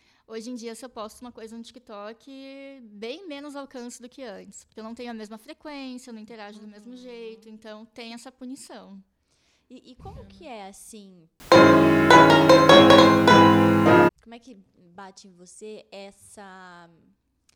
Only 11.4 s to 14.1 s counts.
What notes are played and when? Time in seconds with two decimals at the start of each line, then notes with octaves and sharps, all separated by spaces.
11.52 F#2 D#3 G#3 C#4 E4 C5
12.10 F#2 D#3 G#3 C#4 E4 B4
12.30 A#4
12.49 C5
12.69 G#2 E3 G#3 C4 C#5
12.90 C#5
12.98 C5
13.27 G#2 E3 G#3 C4 B4
13.86 C#3 F3 A#3 D#4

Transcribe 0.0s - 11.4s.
Hoje em dia, se eu posto uma coisa no TikTok, bem menos alcance do que antes. Porque eu não tenho a mesma frequência, eu não interajo do mesmo jeito. Então, tem essa punição. E, e como que é, assim...